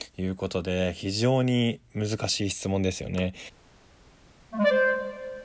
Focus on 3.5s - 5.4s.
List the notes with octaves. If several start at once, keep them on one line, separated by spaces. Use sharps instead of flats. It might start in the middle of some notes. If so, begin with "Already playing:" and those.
A3
G#3
D5
C5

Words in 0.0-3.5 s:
いうことで、非常に難しい質問ですよね。